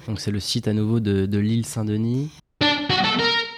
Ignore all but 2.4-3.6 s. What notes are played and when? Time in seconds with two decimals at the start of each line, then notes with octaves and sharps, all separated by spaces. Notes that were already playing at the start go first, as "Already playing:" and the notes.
2.61 D4
2.90 F#4
3.04 A4
3.19 A#4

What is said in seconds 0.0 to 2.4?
Donc c'est le site à nouveau de, de l'île Saint-Denis.